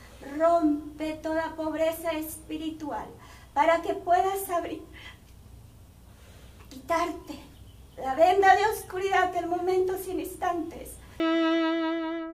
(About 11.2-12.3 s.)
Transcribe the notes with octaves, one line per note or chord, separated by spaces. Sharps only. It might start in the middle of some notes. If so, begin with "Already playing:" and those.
Already playing: E4